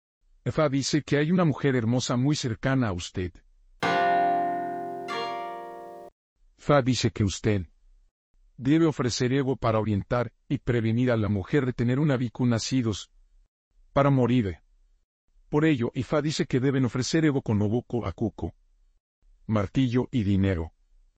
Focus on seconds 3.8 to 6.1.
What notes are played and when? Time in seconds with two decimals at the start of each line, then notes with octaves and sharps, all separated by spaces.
3.83 C3 F3 G3 C4 D4 F4
5.08 A#4 C#5 D5 F5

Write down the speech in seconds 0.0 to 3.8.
Ifa dice que hay una mujer hermosa muy cercana a usted.